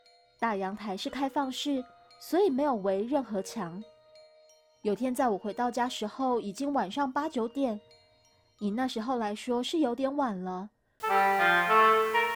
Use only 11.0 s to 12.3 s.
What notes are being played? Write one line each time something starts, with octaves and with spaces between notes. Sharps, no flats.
A4
G3 G4
F3 F4
A3 A4
A#4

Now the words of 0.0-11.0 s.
大阳台是开放式，所以没有围任何墙。有天在我回到家时候，已经晚上八九点，以那时候来说是有点晚了。